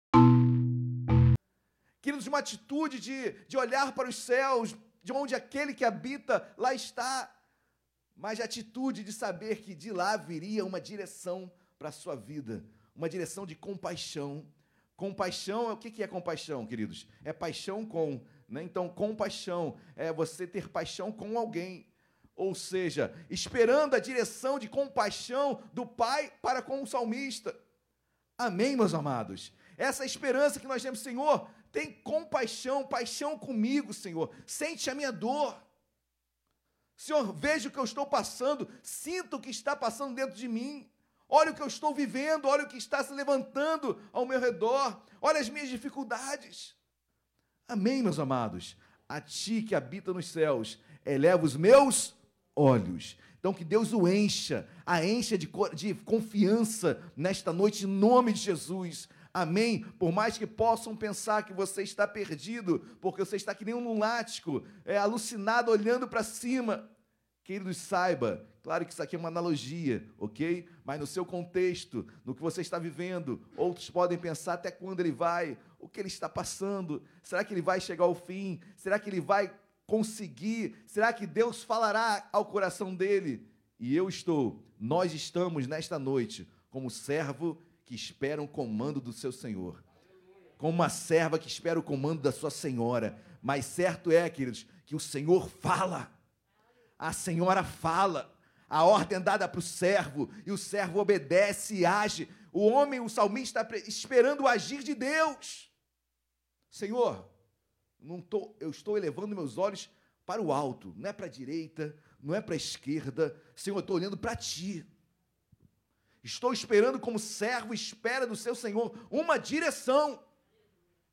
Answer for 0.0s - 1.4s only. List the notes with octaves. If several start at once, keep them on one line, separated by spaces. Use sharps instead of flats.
B2 B3 E4 A5 C6
E2 B2 A3 E4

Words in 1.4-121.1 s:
Queridos, uma atitude de, de olhar para os céus, de onde aquele que habita lá está, mas a atitude de saber que de lá viria uma direção para a sua vida, uma direção de compaixão. Compaixão, o que é compaixão, queridos? É paixão com, né? Então, compaixão é você ter paixão com alguém, ou seja, esperando a direção de compaixão do Pai para com o salmista. Amém, meus amados? Essa esperança que nós temos, Senhor, tem compaixão, paixão comigo, Senhor. Sente a minha dor. Senhor, veja o que eu estou passando, sinta o que está passando dentro de mim. Olha o que eu estou vivendo, olha o que está se levantando ao meu redor, olha as minhas dificuldades. Amém, meus amados. A ti que habita nos céus, eleva os meus olhos. Então, que Deus o encha, a encha de, de confiança nesta noite, em nome de Jesus. Amém? Por mais que possam pensar que você está perdido, porque você está que nem um lunático, é, alucinado, olhando para cima. Queridos, saiba, claro que isso aqui é uma analogia, ok? Mas no seu contexto, no que você está vivendo, outros podem pensar até quando ele vai, o que ele está passando, será que ele vai chegar ao fim? Será que ele vai conseguir? Será que Deus falará ao coração dele? E eu estou, nós estamos nesta noite como servo que espera o comando do seu Senhor, como uma serva que espera o comando da sua senhora. Mas certo é, queridos, que o Senhor fala. A senhora fala. A ordem dada para o servo, e o servo obedece e age. O homem, o salmista, está esperando o agir de Deus. Senhor, não tô, eu estou elevando meus olhos para o alto, não é para a direita, não é para a esquerda. Senhor, eu estou olhando para ti. Estou esperando como servo espera do seu Senhor uma direção.